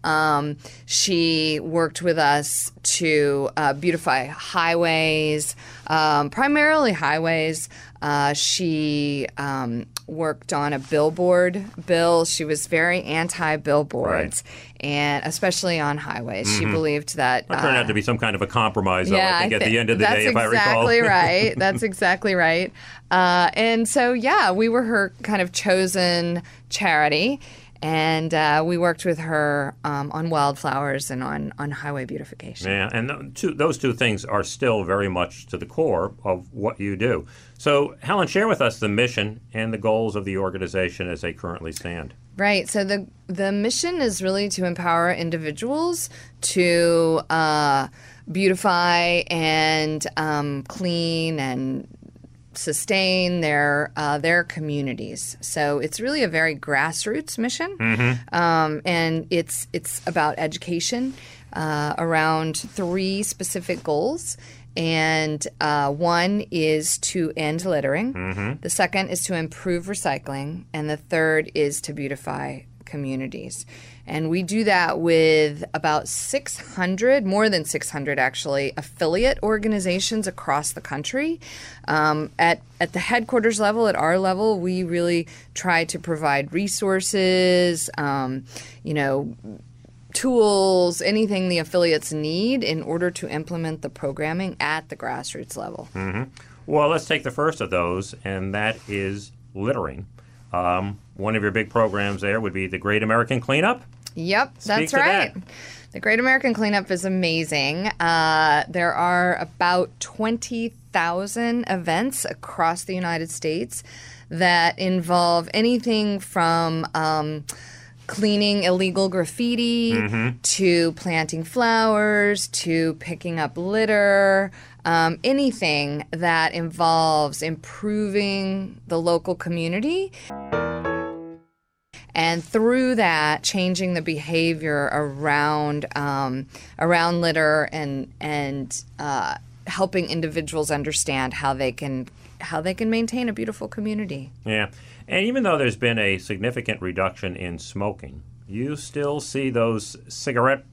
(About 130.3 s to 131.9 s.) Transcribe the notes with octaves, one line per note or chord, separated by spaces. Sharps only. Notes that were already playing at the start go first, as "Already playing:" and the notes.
Already playing: C#2
E2 A#4 D5
E3 A4 C#5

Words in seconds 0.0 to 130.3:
Um, she worked with us to uh, beautify highways, um, primarily highways. Uh, she um, worked on a billboard bill. She was very anti billboards, and especially on highways. She believed that. It turned uh, out to be some kind of a compromise, though, I think, at the end of the that's day, if I recall. exactly right. That's exactly right. Uh, and so, yeah, we were her kind of chosen charity, and uh, we worked with her um, on wildflowers and on, on highway beautification. Yeah, and th- two, those two things are still very much to the core of what you do. So, Helen, share with us the mission and the goals of the organization as they currently stand. Right. So the the mission is really to empower individuals to uh, beautify and um, clean and sustain their uh, their communities. So it's really a very grassroots mission, um, and it's it's about education uh, around three specific goals. And uh, one is to end littering. The second is to improve recycling, and the third is to beautify communities. And we do that with about 600, more than 600 actually, affiliate organizations across the country. Um, at, at the headquarters level, at our level, we really try to provide resources, um, you know, tools, anything the affiliates need in order to implement the programming at the grassroots level. Well, let's take the first of those, and that is littering. Um, one of your big programs there would be the Great American Cleanup. Yep, that's right. that. The Great American Cleanup is amazing. Uh, there are about 20,000 events across the United States that involve anything from um, cleaning illegal graffiti to planting flowers to picking up litter. Um, anything that involves improving the local community